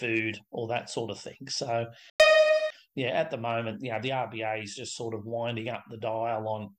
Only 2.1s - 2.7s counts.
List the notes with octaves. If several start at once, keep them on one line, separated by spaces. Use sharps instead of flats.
D#5